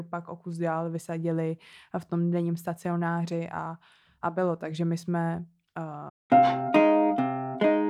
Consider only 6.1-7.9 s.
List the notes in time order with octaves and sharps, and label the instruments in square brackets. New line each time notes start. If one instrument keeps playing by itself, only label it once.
[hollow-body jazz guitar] C3 [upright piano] F5
[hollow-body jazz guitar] G#3 D#4
C3
G#3 D#4